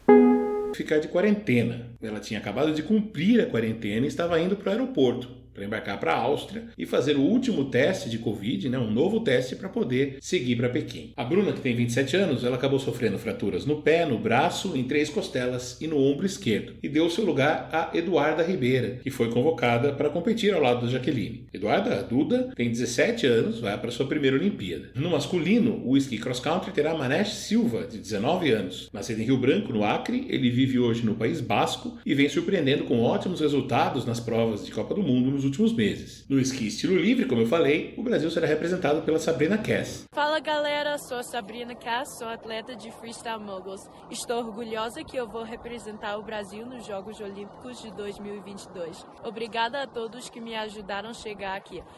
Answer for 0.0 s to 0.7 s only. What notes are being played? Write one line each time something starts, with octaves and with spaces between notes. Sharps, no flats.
B3 G#4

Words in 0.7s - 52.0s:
ficar de quarentena. Ela tinha acabado de cumprir a quarentena e estava indo para o aeroporto. Para embarcar para a Áustria e fazer o último teste de Covid, né, um novo teste para poder seguir para Pequim. A Bruna, que tem 27 anos, ela acabou sofrendo fraturas no pé, no braço, em três costelas e no ombro esquerdo e deu seu lugar a Eduarda Ribeira, que foi convocada para competir ao lado da Jaqueline. Eduarda Duda tem 17 anos, vai para sua primeira Olimpíada. No masculino, o esqui cross country terá Manesh Silva, de 19 anos. Nascido em Rio Branco, no Acre, ele vive hoje no País Basco e vem surpreendendo com ótimos resultados nas provas de Copa do Mundo nos últimos meses. No esqui estilo livre, como eu falei, o Brasil será representado pela Sabrina Cass. Fala galera, sou a Sabrina Cass, sou atleta de freestyle moguls. Estou orgulhosa que eu vou representar o Brasil nos Jogos Olímpicos de 2022. Obrigada a todos que me ajudaram a chegar aqui.